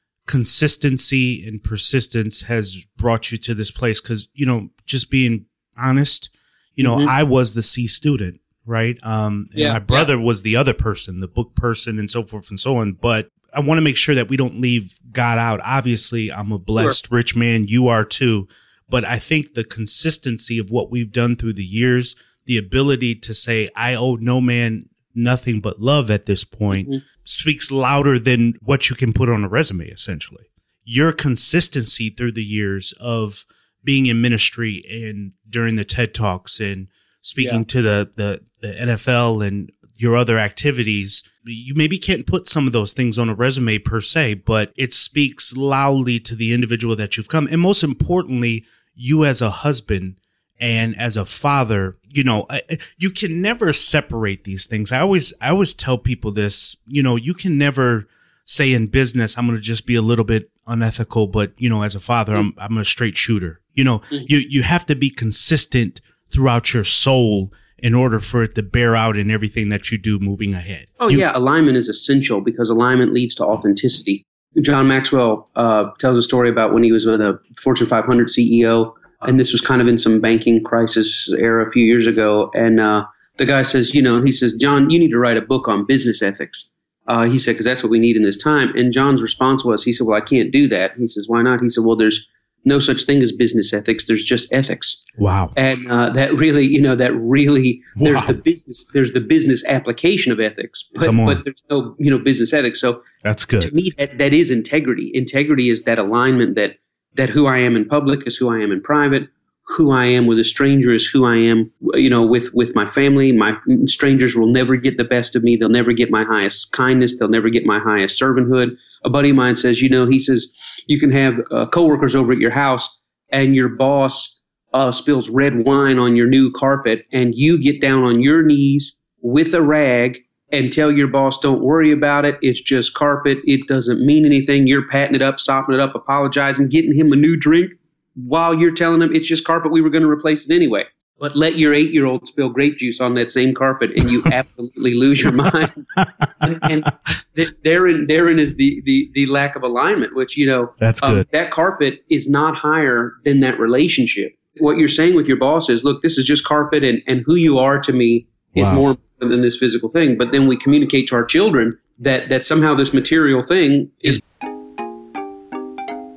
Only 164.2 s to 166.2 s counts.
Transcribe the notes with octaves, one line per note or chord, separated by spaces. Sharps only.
C4 D#4 G#4 G#5
A#3 F4 G#4 G#5
D4 G4 G5
C4 D#4 G4
G5
C4 D#4 G#4 F5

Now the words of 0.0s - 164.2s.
consistency and persistence has brought you to this place. Because, you know, just being honest, you know, mm-hmm. I was the C student right? Um, and yeah, my brother yeah. was the other person, the book person, and so forth and so on. But I want to make sure that we don't leave God out. Obviously, I'm a blessed sure. rich man. You are too. But I think the consistency of what we've done through the years, the ability to say, I owe no man nothing but love at this point, mm-hmm. speaks louder than what you can put on a resume, essentially. Your consistency through the years of being in ministry and during the TED Talks and speaking yeah. to the, the, the NFL and your other activities, you maybe can't put some of those things on a resume per se, but it speaks loudly to the individual that you've come. And most importantly, you as a husband and as a father, you know, you can never separate these things. I always, I always tell people this, you know, you can never say in business, I'm going to just be a little bit unethical, but you know, as a father, I'm, I'm a straight shooter. You know, mm-hmm. you, you have to be consistent throughout your soul in order for it to bear out in everything that you do moving ahead. Oh, you, yeah. Alignment is essential because alignment leads to authenticity. John Maxwell uh, tells a story about when he was with a Fortune 500 CEO, and this was kind of in some banking crisis era a few years ago. And uh, the guy says, you know, he says, John, you need to write a book on business ethics. Uh, he said, because that's what we need in this time. And John's response was, he said, well, I can't do that. He says, why not? He said, well, there's no such thing as business ethics. There's just ethics. Wow. And uh, that really, you know, that really, wow. there's the business, there's the business application of ethics, but, but there's no, you know, business ethics. So that's good. To me, that, that is integrity. Integrity is that alignment that, that who I am in public is who I am in private who I am with a stranger is who I am, you know, with, with my family. My strangers will never get the best of me. They'll never get my highest kindness. They'll never get my highest servanthood. A buddy of mine says, you know, he says, you can have uh, coworkers over at your house and your boss uh, spills red wine on your new carpet and you get down on your knees with a rag and tell your boss, don't worry about it. It's just carpet. It doesn't mean anything. You're patting it up, sopping it up, apologizing, getting him a new drink while you're telling him it's just carpet, we were going to replace it anyway. But let your eight year old spill grape juice on that same carpet and you absolutely lose your mind. and, and therein, therein is the, the, the lack of alignment, which, you know, that's um, good. that carpet is not higher than that relationship. What you're saying with your boss is, look, this is just carpet and, and who you are to me is wow. more important than this physical thing. But then we communicate to our children that, that somehow this material thing is, is